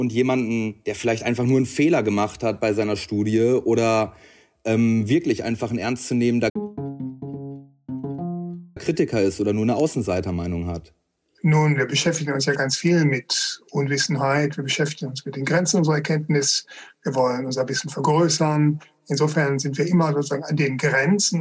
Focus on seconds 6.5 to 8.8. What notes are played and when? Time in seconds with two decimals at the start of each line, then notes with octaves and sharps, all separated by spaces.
6.55 G#3
6.78 C#3
7.00 C3
7.22 C#3
7.33 C#3
7.89 C3
8.04 C#3
8.18 F3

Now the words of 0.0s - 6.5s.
und jemanden, der vielleicht einfach nur einen Fehler gemacht hat bei seiner Studie oder ähm, wirklich einfach ein ernstzunehmender